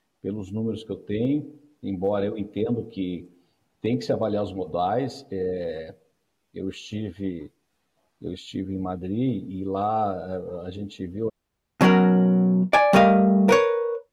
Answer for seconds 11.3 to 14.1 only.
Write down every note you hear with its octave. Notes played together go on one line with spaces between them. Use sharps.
B2 F#3 C#4 F#4 A#4
D5 G#5
G3 A3 A#4 D#5 F5
A#4 B4 C#5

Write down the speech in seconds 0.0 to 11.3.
pelos números que eu tenho, embora eu entendo que tem que se avaliar os modais, é, eu estive eu estive em Madrid e lá eh, a gente viu